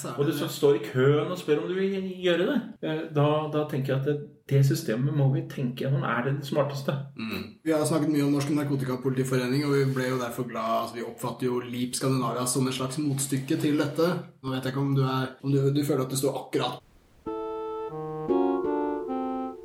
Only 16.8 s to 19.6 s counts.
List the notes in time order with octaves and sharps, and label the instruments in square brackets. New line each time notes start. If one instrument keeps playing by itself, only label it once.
[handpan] E4 [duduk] A4
[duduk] D#3
[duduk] C#4 [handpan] F4 F#4 A#4
[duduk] D4 [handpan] A4
[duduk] C4